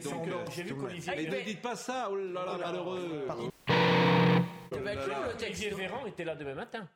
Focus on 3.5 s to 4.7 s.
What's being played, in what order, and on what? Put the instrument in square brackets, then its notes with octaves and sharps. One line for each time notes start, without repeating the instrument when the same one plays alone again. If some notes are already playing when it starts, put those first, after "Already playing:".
[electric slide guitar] C3 F3 D4 A#4 B4